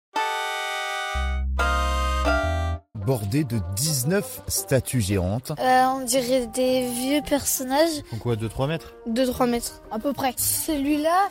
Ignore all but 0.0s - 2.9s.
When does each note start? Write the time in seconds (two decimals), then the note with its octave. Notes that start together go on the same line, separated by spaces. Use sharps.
0.16 G4 A4 D#5 F#5
1.14 C2
1.59 A#3 D#4 C5 F5 D#6
2.25 D4 G4 E5 F5
2.43 E2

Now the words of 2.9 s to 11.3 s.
bordée de 19 statues géantes. Euh, on dirait des vieux personnages Quoi, 2-3 mètres? De 3 mètres à peu près. Celui-là,